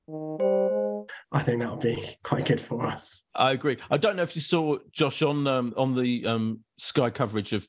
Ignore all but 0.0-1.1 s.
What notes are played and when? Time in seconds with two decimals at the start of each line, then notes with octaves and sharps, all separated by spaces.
0.08 D#3
0.39 G3 C5
0.70 G#3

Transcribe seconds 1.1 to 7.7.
I think that would be quite good for us. I agree. I don't know if you saw Josh on um, on the um, Sky coverage of